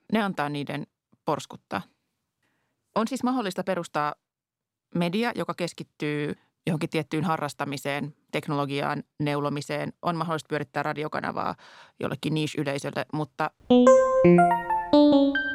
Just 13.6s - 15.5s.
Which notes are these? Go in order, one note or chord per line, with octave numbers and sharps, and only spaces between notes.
B3
C5
F3
F5
A#5
A5
D4
C#4
G6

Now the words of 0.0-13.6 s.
Ne antaa niiden porskuttaa. On siis mahdollista perustaa media, joka keskittyy johonkin tiettyyn harrastamiseen, teknologiaan, neulomiseen. On mahdollista pyörittää radiokanavaa jollekin niche-yleisölle, mutta